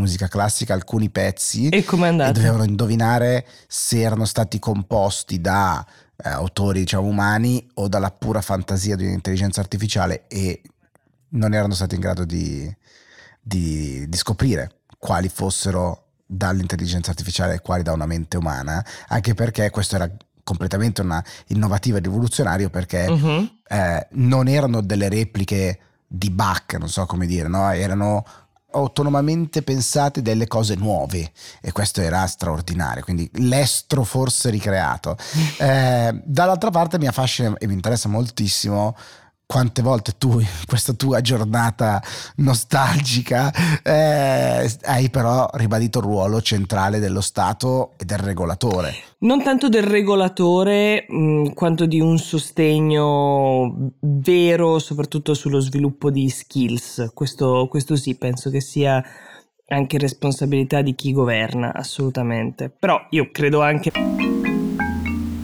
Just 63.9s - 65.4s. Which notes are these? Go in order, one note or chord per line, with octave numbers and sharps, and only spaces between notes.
G3 B3 C4 D#4 D#5 E5
A3 C4 C#4 F4 A#4
F3 G#3 C4 G#4
E2 A#3
A#3 D4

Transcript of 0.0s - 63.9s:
musica classica alcuni pezzi e, e dovevano indovinare se erano stati composti da eh, autori diciamo umani o dalla pura fantasia di un'intelligenza artificiale e non erano stati in grado di, di, di scoprire quali fossero dall'intelligenza artificiale e quali da una mente umana, anche perché questo era completamente una innovativa e rivoluzionario perché uh-huh. eh, non erano delle repliche di Bach, non so come dire, no? erano autonomamente pensate delle cose nuove e questo era straordinario quindi l'estro forse ricreato eh, dall'altra parte mi affascina e mi interessa moltissimo quante volte tu in questa tua giornata nostalgica eh, hai però ribadito il ruolo centrale dello Stato e del regolatore. Non tanto del regolatore mh, mm, quanto di un sostegno vero soprattutto sullo sviluppo di skills, questo, questo sì penso che sia anche responsabilità di chi governa, assolutamente. Però io credo anche